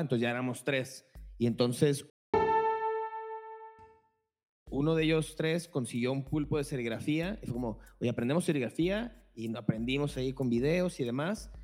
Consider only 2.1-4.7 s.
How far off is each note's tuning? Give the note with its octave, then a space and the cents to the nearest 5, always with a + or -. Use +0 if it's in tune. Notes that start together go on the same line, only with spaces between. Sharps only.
A4 +5